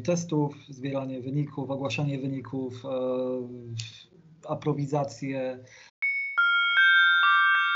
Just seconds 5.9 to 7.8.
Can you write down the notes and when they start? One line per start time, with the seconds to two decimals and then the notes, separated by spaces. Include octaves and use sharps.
6.02 C#7
6.38 F6
6.77 G6
7.23 D6
7.55 G6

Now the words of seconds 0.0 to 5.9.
testów, zbieranie wyników, ogłaszanie wyników, aprowizację,